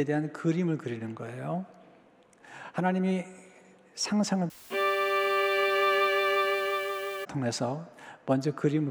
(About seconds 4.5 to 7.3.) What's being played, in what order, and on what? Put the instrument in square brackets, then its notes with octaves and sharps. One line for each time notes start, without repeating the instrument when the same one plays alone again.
[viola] G4 D5